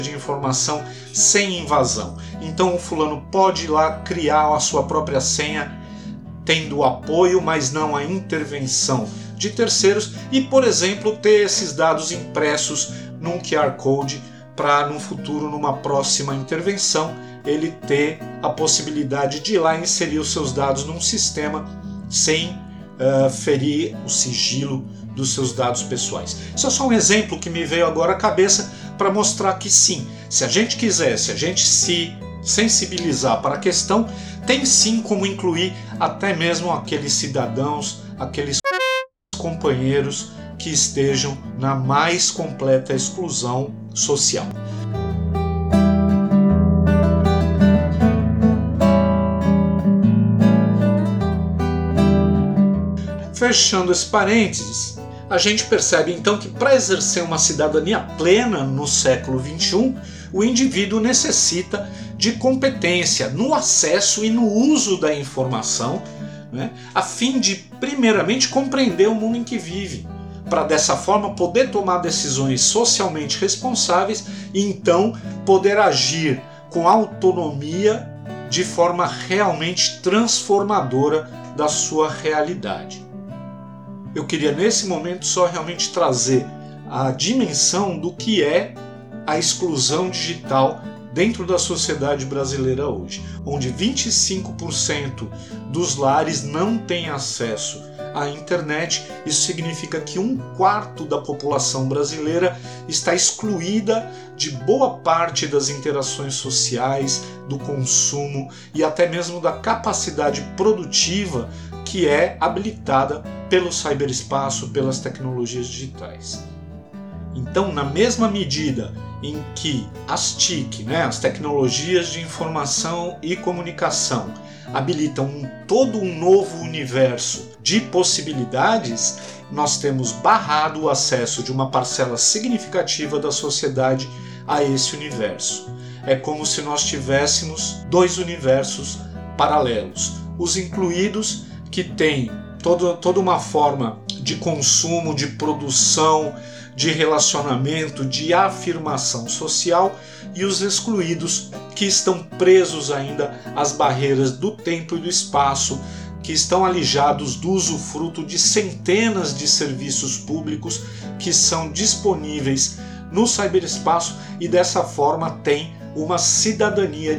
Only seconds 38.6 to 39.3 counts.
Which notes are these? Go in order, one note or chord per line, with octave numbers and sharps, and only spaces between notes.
C#5
F#4
C5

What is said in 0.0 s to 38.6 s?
de informação sem invasão. Então o fulano pode ir lá criar a sua própria senha, tendo apoio, mas não a intervenção de terceiros e, por exemplo, ter esses dados impressos num QR Code para no futuro, numa próxima intervenção, ele ter a possibilidade de ir lá inserir os seus dados num sistema sem uh, ferir o sigilo dos seus dados pessoais. Isso é só um exemplo que me veio agora à cabeça para mostrar que sim, se a gente quiser, se a gente se sensibilizar para a questão, tem sim como incluir até mesmo aqueles cidadãos, aqueles